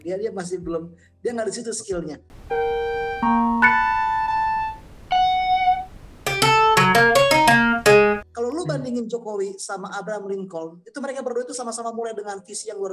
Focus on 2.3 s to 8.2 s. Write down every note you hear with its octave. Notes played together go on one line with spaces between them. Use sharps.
A#4 G5
A#3 A#5 C#6
A5 B5 F#6 A6 C#7
A5
F#5
G4
A4
F#3
A#3
C#5
D#4
A#3
G#3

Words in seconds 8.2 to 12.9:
Kalau lu hmm. bandingin Jokowi sama Abraham Lincoln, itu mereka berdua itu sama-sama mulai dengan visi yang luar